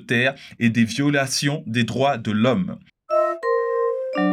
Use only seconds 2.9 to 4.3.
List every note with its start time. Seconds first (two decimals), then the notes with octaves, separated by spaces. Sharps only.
3.11 F4 D#5 E5 E6
3.43 A#4 C5 C6
4.13 F#3 D4 D5